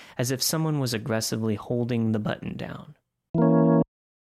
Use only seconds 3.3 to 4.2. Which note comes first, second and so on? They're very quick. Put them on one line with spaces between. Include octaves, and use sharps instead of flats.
E3 A#3 C#4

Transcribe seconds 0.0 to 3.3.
as if someone was aggressively holding the button down.